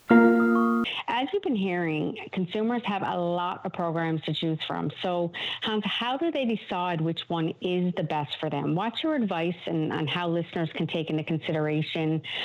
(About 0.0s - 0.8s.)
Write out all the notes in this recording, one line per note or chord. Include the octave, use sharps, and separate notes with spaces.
A#3 F4 A#4 F5 F6
F6
D#6
C#6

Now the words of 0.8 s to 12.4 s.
as you've been hearing, consumers have a lot of programs to choose from. So Hans, how do they decide which one is the best for them? What's your advice on, on how listeners can take into consideration